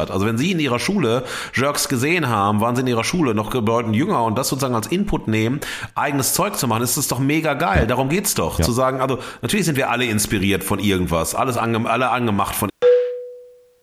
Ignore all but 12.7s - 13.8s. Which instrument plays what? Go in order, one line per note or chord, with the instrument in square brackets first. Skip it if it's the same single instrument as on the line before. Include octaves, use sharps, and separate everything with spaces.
[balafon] B4